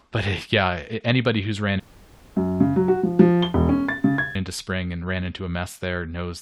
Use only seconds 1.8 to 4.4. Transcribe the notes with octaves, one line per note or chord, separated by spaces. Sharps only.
F#2
C#3
F#3
F#4
F3
F3
G7
E1
C#4
A6
C#3
G#6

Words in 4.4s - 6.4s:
into Spring and ran into a mess there knows